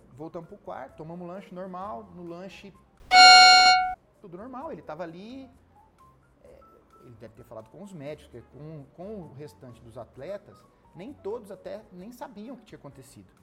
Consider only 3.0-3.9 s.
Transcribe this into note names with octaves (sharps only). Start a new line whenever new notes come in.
F#5 F6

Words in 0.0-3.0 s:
voltamos para o quarto, tomamos lanche normal, no lanche